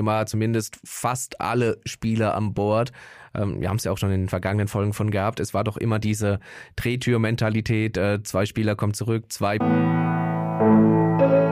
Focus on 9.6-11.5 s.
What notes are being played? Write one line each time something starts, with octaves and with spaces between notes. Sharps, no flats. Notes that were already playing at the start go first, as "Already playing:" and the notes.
Already playing: A2 E3 B3
A2 E3 A3
C#4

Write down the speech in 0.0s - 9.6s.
mal zumindest fast alle Spieler an Bord. Ähm, wir haben es ja auch schon in den vergangenen Folgen von gehabt. Es war doch immer diese Drehtür-Mentalität. Äh, zwei Spieler kommen zurück, zwei